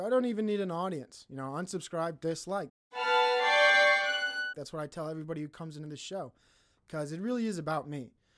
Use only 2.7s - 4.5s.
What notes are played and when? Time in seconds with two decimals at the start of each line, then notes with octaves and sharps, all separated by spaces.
2.95 B4 F#5 A5 B5 F6
3.42 D5 G5 C#6 C7
4.04 F#6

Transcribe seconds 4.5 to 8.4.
That's what I tell everybody who comes into the show because it really is about me.